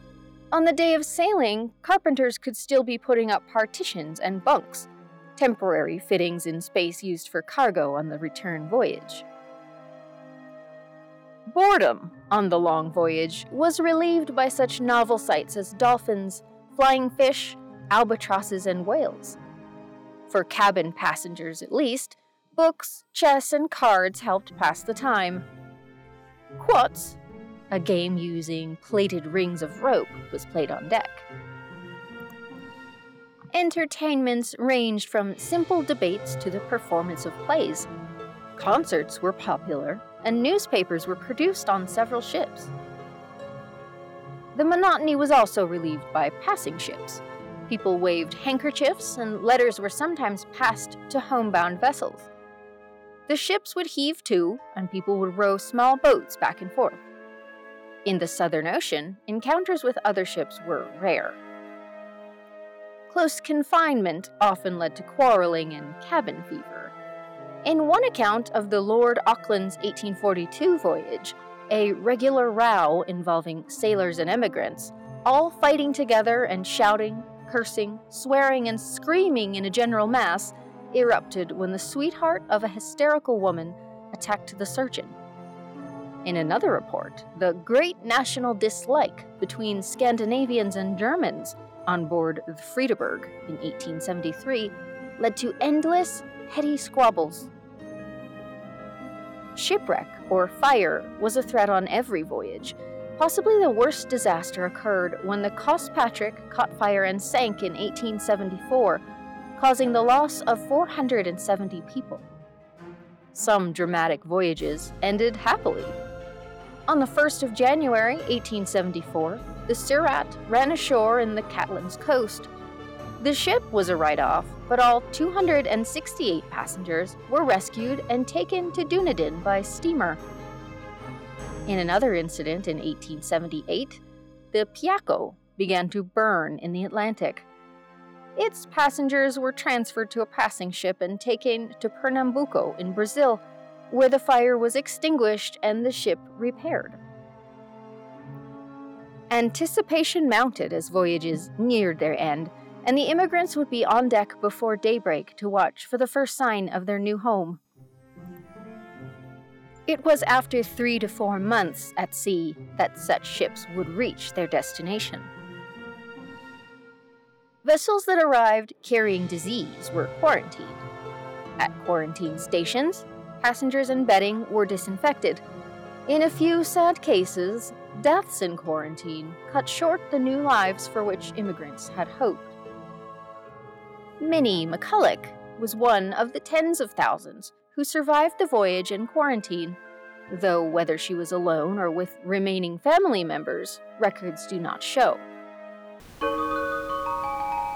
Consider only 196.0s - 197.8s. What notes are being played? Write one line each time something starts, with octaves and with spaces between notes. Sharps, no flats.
D#4 A#4 C#5 C#6
D#6
D#6
F#6
D#6
C#6
A#5
G#5
G#5
A#5
G#5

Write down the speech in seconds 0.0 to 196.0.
On the day of sailing, carpenters could still be putting up partitions and bunks, temporary fittings in space used for cargo on the return voyage. Boredom on the long voyage was relieved by such novel sights as dolphins, flying fish, albatrosses, and whales. For cabin passengers, at least, books, chess, and cards helped pass the time. Quoits, a game using plated rings of rope, was played on deck. Entertainments ranged from simple debates to the performance of plays. Concerts were popular, and newspapers were produced on several ships. The monotony was also relieved by passing ships. People waved handkerchiefs, and letters were sometimes passed to homebound vessels. The ships would heave to, and people would row small boats back and forth. In the Southern Ocean, encounters with other ships were rare. Close confinement often led to quarreling and cabin fever. In one account of the Lord Auckland's 1842 voyage, a regular row involving sailors and emigrants, all fighting together and shouting, cursing, swearing, and screaming in a general mass, erupted when the sweetheart of a hysterical woman attacked the surgeon. In another report, the great national dislike between Scandinavians and Germans on board the Friedeburg in 1873 led to endless, petty squabbles. Shipwreck or fire was a threat on every voyage. Possibly the worst disaster occurred when the Cospatrick caught fire and sank in 1874 causing the loss of 470 people. Some dramatic voyages ended happily. On the 1st of January 1874, the Surat ran ashore in the Catlins coast. The ship was a write off, but all 268 passengers were rescued and taken to Dunedin by steamer. In another incident in 1878, the Piako began to burn in the Atlantic. Its passengers were transferred to a passing ship and taken to Pernambuco in Brazil, where the fire was extinguished and the ship repaired. Anticipation mounted as voyages neared their end, and the immigrants would be on deck before daybreak to watch for the first sign of their new home. It was after three to four months at sea that such ships would reach their destination. Vessels that arrived carrying disease were quarantined. At quarantine stations, passengers and bedding were disinfected. In a few sad cases, deaths in quarantine cut short the new lives for which immigrants had hoped. Minnie McCulloch was one of the tens of thousands who survived the voyage in quarantine, though whether she was alone or with remaining family members, records do not show.